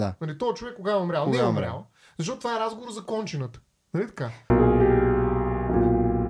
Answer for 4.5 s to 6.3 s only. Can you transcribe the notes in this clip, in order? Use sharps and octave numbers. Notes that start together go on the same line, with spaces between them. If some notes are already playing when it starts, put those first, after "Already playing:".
Already playing: B1 A#2 A#4
G#4
G4
B1 A#2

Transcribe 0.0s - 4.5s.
Да. Нали, този човек кога е умрял. Кога не е е умрял. Защото това е разговор за кончината. Нали така?